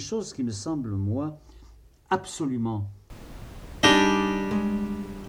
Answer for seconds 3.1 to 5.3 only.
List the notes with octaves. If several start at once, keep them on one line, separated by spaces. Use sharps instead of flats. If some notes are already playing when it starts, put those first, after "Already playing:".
G3 D4 D#4 G#4 D#5
G#3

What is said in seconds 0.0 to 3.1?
chose qui me semble, moi, absolument